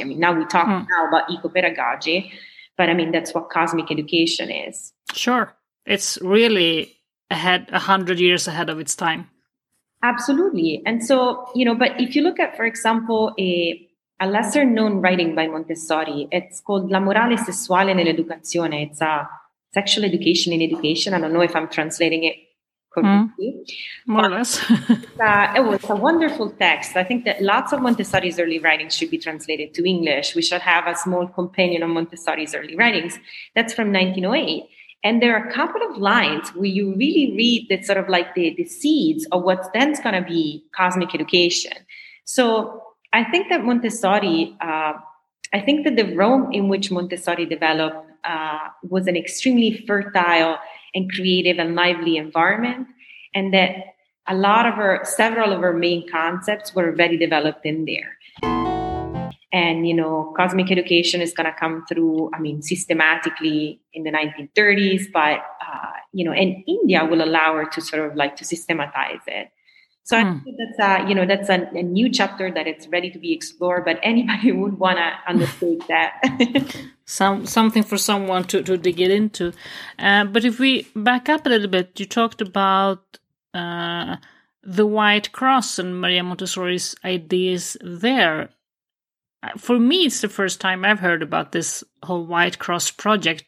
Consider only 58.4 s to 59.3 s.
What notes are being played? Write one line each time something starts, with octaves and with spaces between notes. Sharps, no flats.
A1 A#2 B3 E4 A4 C6
A#3 F#4
D#2 B2
C3 D#3 F3 A3 C4